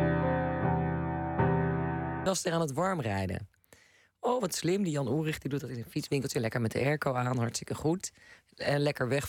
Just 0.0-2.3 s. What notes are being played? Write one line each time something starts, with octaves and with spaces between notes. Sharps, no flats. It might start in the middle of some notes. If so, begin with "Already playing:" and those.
Already playing: E2 C3 E3 D4
C4
E2 C3 E3
E2 C3 E3